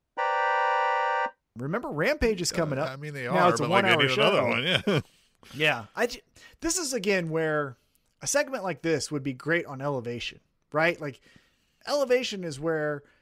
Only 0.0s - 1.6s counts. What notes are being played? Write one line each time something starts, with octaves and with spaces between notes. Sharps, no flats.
B4 C5 D5 G5 A#5 B5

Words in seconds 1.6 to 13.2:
Remember, Rampage is coming up. I mean, they are. Now it's a like one-hour show. one. Yeah. Yeah, I. This is again where a segment like this would be great on Elevation, right? Like, Elevation is where